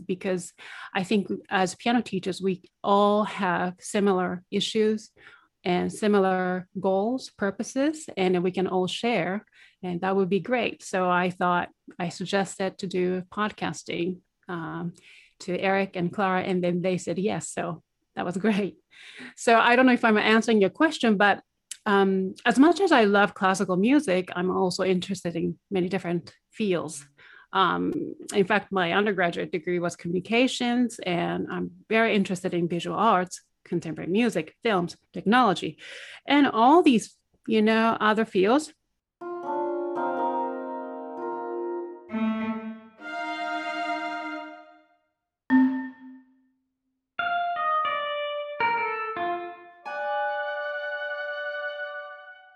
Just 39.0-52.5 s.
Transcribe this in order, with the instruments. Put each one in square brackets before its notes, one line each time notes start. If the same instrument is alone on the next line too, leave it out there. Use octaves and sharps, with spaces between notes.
[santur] F4
C#4 D4
C4 D#4 F5
D#4 A#4
F4 A#4
[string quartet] A3
[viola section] D#4 F5
[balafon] C4
[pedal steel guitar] F5
D#5
D5
A#4
A4
F4
[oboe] D5 [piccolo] F#5 [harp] G#5